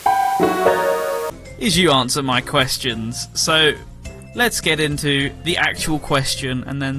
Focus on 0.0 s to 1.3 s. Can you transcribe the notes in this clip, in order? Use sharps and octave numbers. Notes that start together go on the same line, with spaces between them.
F#5 G5 B5
F#3 E4 F#4
A#4 C#5 D#5 A#5 F#6 A6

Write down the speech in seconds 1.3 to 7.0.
is you answer my questions. So let's get into the actual question, and then